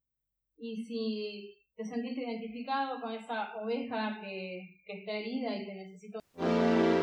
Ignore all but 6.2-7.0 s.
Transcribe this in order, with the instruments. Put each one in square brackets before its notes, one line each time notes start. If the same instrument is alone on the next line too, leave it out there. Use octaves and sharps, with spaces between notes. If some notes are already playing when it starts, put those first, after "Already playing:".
[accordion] F2 [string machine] A#3 E4 G4